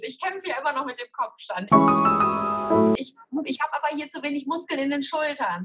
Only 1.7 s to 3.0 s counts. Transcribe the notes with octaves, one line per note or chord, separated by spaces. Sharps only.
E3 G#3 C#4 E4 C#6
D#6
E6
D#6
A2 F#3 A3 E4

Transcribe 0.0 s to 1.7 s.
Ich kämpfe ja immer noch mit dem Kopfstand.